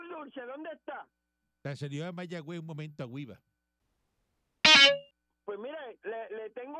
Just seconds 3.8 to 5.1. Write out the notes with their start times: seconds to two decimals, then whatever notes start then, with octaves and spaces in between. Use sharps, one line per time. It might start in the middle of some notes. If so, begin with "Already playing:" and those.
4.66 D#4
4.76 C#4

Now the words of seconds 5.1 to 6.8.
Pues mire, le, le tengo